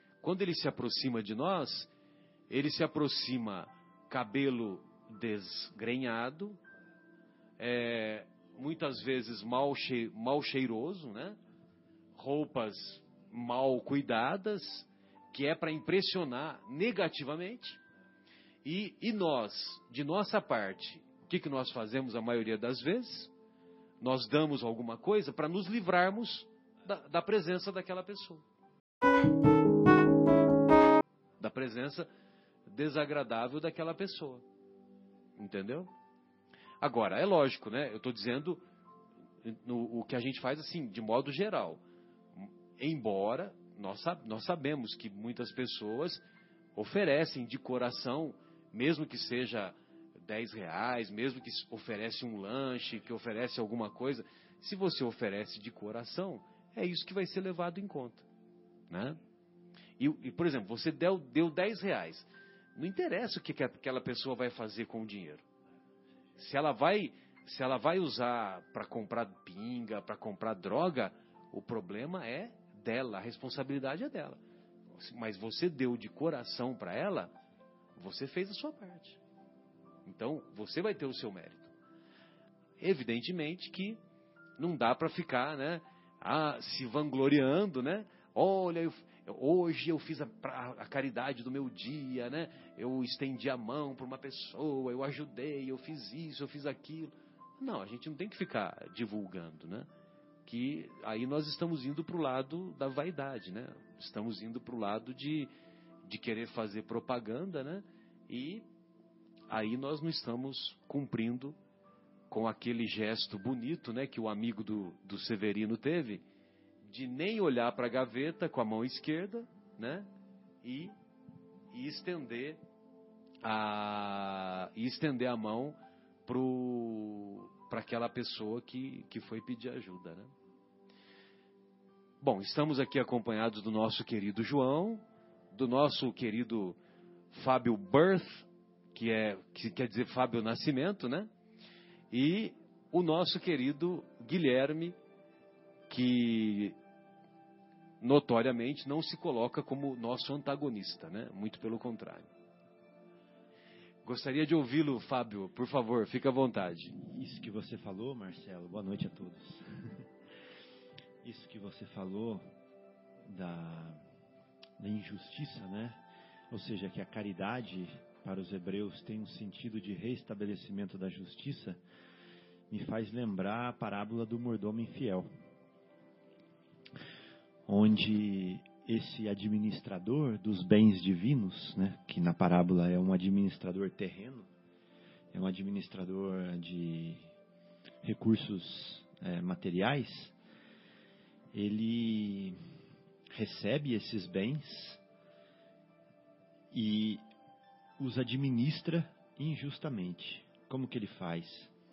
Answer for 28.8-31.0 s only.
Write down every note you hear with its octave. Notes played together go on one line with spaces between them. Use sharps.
C#4 B4
D#3
D#3 A4
G#3
D#3 F#4
C#4
C#4 E4
C#4
D#4 G#4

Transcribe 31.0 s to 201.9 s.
da presença desagradável daquela pessoa. Entendeu? Agora, é lógico, né? Eu estou dizendo no, o que a gente faz assim, de modo geral. Embora nós, nós sabemos que muitas pessoas oferecem de coração, mesmo que seja 10 reais, mesmo que oferece um lanche, que oferece alguma coisa, se você oferece de coração, é isso que vai ser levado em conta. Né? E, e por exemplo, você deu, deu 10 reais. Não interessa o que, que aquela pessoa vai fazer com o dinheiro. Se ela vai se ela vai usar para comprar pinga, para comprar droga, o problema é dela, a responsabilidade é dela. Mas você deu de coração para ela, você fez a sua parte. Então, você vai ter o seu mérito. Evidentemente que não dá para ficar, né, ah, se vangloriando, né? Olha, eu, hoje eu fiz a, a, caridade do meu dia, né? Eu estendi a mão para uma pessoa, eu ajudei, eu fiz isso, eu fiz aquilo. Não, a gente não tem que ficar divulgando, né? Que aí nós estamos indo para o lado da vaidade, né? Estamos indo para o lado de, de querer fazer propaganda, né? E aí nós não estamos cumprindo com aquele gesto bonito, né? Que o amigo do, do Severino teve, de nem olhar para a gaveta com a mão esquerda, né? E, e estender a e estender a mão para aquela pessoa que, que foi pedir ajuda. Né? Bom, estamos aqui acompanhados do nosso querido João, do nosso querido Fábio Birth, que, é, que quer dizer Fábio Nascimento, né? E o nosso querido Guilherme, que notoriamente não se coloca como nosso antagonista, né? Muito pelo contrário. Gostaria de ouvi-lo, Fábio, por favor, fique à vontade. Isso que você falou, Marcelo, boa noite a todos. Isso que você falou da, da injustiça, né? Ou seja, que a caridade para os hebreus tem um sentido de reestabelecimento da justiça, me faz lembrar a parábola do mordomo infiel, onde esse administrador dos bens divinos, né, que na parábola é um administrador terreno, é um administrador de recursos é, materiais, ele recebe esses bens e os administra injustamente. Como que ele faz?